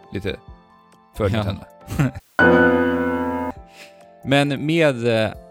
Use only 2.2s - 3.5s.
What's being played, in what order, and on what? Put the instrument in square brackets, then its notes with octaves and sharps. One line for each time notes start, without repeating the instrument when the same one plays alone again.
[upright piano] F2 F3 B3 F#6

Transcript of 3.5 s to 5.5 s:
Men med eh,